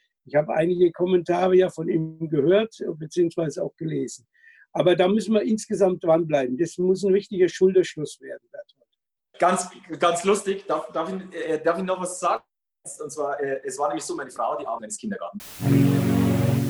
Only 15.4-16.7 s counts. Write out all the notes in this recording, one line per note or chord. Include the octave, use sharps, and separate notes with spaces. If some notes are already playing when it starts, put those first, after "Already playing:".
F#2 A#2 C#3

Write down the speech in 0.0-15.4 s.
Ich habe einige Kommentare ja von ihm gehört beziehungsweise auch gelesen. Aber da müssen wir insgesamt dranbleiben. Das muss ein richtiger Schulterschluss werden, Bertolt. Ganz, ganz lustig. Darf, darf, ich, äh, darf ich noch was sagen? Und zwar, äh, es war nämlich so, meine Frau, die arbeitet ins Kindergarten.